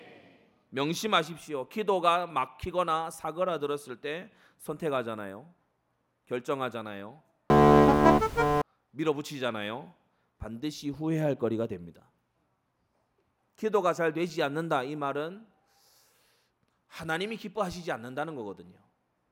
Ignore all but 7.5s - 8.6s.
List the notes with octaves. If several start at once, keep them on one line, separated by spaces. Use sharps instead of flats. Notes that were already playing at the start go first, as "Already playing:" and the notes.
Already playing: D2 D3
C#4
E4
A4
D3 A#4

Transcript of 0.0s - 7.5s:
명심하십시오. 기도가 막히거나 사그라들었을 때 선택하잖아요. 결정하잖아요.